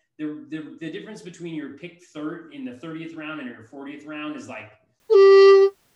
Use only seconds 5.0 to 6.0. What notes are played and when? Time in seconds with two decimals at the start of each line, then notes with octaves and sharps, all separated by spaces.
5.10 A4
5.14 G4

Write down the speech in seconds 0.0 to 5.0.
the, the, the difference between your pick third in the 30th round and your 40th round is like